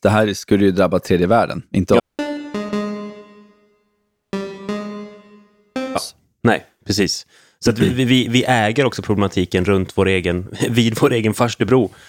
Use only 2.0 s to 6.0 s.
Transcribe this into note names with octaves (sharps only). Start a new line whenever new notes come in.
D4
G#3
G#3
G3
G#3
C4